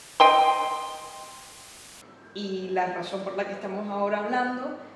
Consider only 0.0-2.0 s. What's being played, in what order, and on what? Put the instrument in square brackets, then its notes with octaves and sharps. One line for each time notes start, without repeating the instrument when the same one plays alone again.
[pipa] D#5 G5 C6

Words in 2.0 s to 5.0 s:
y la razón por la que estamos ahora hablando